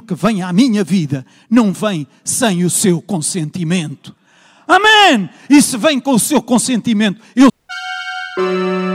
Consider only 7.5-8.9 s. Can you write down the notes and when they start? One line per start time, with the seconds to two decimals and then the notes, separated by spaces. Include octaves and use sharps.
7.69 F#5 F6 G6
8.37 F#3 F#4 D5 E6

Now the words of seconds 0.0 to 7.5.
que vem à minha vida não vem sem o seu consentimento. Amém! E se vem com o seu consentimento, eu